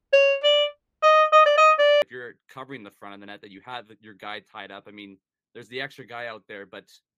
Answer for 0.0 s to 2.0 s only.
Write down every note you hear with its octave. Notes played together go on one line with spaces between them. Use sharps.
C#5
D5
D#5
D#5
D5
D#5
D5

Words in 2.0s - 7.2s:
If you're covering the front of the net, that you have your guy tied up. I mean, there's the extra guy out there, but